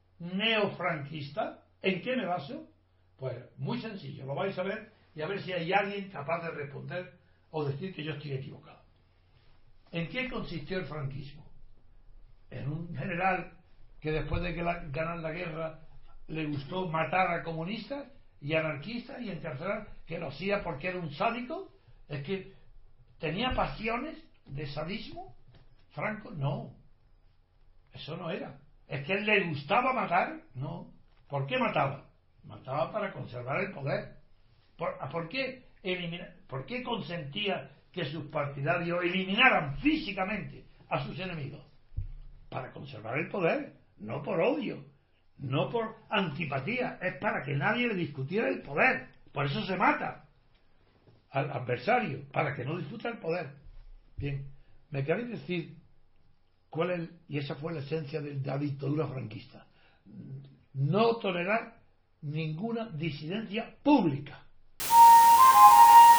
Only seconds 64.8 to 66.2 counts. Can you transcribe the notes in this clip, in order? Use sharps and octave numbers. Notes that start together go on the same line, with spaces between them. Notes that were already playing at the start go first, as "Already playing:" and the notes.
A#5
C6
G#5
A#5
A#5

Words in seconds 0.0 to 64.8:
neofranquista, ¿en qué me baso? Pues muy sencillo, lo vais a ver y a ver si hay alguien capaz de responder o decir que yo estoy equivocado. ¿En qué consistió el franquismo? En un general que después de que ganar la guerra le gustó matar a comunistas y anarquista y encarcelar que lo hacía porque era un sádico, es que tenía pasiones de sadismo. Franco, no, eso no era. Es que él le gustaba matar, no. ¿Por qué mataba? Mataba para conservar el poder. ¿Por, ¿por qué, ¿Por qué consentía que sus partidarios eliminaran físicamente a sus enemigos? Para conservar el poder, no por odio no por antipatía, es para que nadie le discutiera el poder. Por eso se mata al adversario, para que no discuta el poder. Bien, me queréis decir cuál es, y esa fue la esencia de la dictadura franquista, no tolerar ninguna disidencia pública,